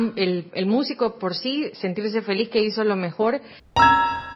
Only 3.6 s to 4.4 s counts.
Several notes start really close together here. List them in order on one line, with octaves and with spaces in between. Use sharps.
A#5 E6 G#6